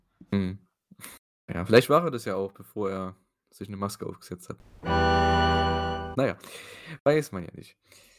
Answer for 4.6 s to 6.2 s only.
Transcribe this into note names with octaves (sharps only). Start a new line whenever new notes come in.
E2 E3 G3 F#6